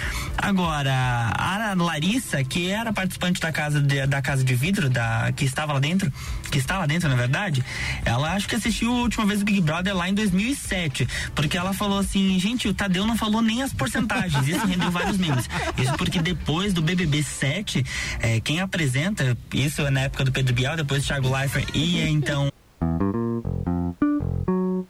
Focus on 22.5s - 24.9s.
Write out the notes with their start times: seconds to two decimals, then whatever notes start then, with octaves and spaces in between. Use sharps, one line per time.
22.82 E2
23.00 G2
23.14 A#2
23.45 F1
23.67 F2
24.02 D4
24.20 F1
24.48 F#3